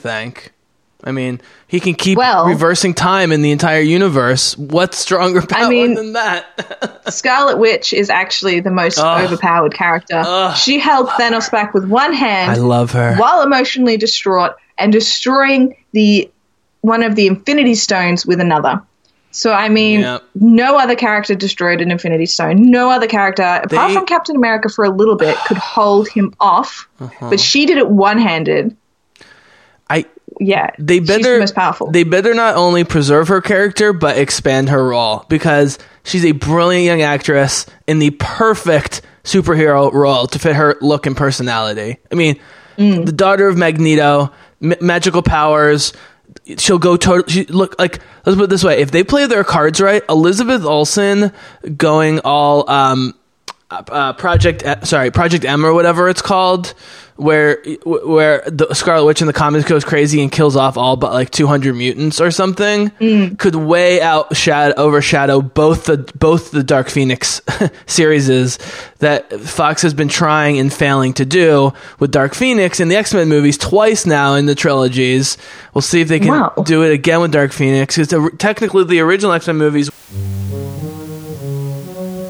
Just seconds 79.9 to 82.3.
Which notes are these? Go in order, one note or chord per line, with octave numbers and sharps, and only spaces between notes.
G2
C#3
D#3
C#3
F#3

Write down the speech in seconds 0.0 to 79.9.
think. I mean, he can keep Well- reversing time in the entire universe. What's stronger power I mean- than that? Scarlet Witch is actually the most Ugh. overpowered character. Ugh. She held Thanos back with one hand. I love her. while emotionally distraught and destroying the one of the Infinity Stones with another. So I mean, Yep. no other character destroyed an Infinity Stone. No other character, apart They- from Captain America for a little bit, could hold him off. Uh-huh. But she did it one-handed. I Yeah, they she's better the most powerful. They better not only preserve her character but expand her role because she's a brilliant young actress in the perfect superhero role to fit her look and personality. I mean, Mm. the daughter of Magneto, m- magical powers. She'll go total. She look like. Let's put it this way: if they play their cards right, Elizabeth Olsen going all um, uh, Project sorry Project M or whatever it's called, where where the Scarlet Witch in the comics goes crazy and kills off all but like 200 mutants or something, could way outshadow overshadow both the both the Dark Phoenix series that Fox has been trying and failing to do with Dark Phoenix and the X Men movies twice now in the trilogies. We'll see if they can Wow. do it again with Dark Phoenix. Because technically, the original X Men movies